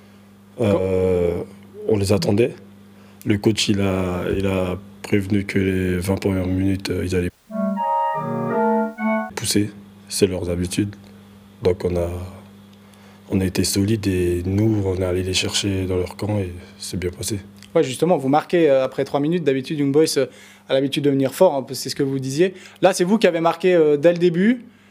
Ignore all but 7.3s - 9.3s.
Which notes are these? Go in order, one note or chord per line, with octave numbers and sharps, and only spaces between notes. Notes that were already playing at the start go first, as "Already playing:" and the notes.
G3 A3
C#5 D#5 G#5 A#5
B2 D#3 F#3 A#3 G#4 D6
A3 D4 A#4
A3 F#5